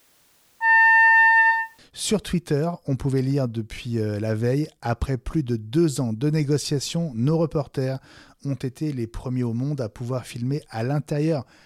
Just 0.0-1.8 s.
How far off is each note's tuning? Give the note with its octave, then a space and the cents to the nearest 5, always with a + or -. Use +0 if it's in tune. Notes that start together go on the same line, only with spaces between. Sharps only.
A5 +45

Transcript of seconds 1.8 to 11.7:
Sur Twitter, on pouvait lire depuis euh, la veille, après plus de deux ans de négociations, nos reporters ont été les premiers au monde à pouvoir filmer à l'intérieur